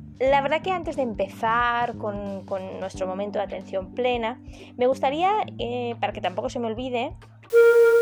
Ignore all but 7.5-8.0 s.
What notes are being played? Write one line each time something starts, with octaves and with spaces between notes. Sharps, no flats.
A#4